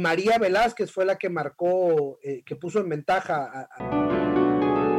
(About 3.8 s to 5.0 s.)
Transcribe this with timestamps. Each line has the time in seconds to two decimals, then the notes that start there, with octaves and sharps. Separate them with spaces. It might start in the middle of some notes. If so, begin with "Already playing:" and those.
Already playing: C#2 B2 F#3 A3 B3
3.92 D4
4.10 C#2 B2 F#3 A3 F4
4.36 F#4
4.62 G#4
4.76 A4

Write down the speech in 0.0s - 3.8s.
María Velázquez fue la que marcó, eh, que puso en ventaja